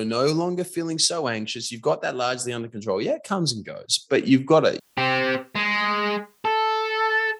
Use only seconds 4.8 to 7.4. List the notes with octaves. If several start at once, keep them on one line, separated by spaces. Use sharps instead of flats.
C4 G4
G#3
A4